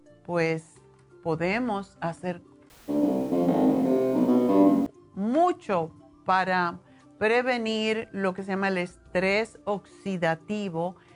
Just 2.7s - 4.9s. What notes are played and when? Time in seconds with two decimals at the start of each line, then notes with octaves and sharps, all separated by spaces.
2.88 D2
3.02 C2
3.31 F2
3.47 G#1
3.66 F1
3.84 C3
4.14 B1
4.28 B2
4.48 G2
4.64 F#1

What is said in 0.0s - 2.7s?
pues podemos hacer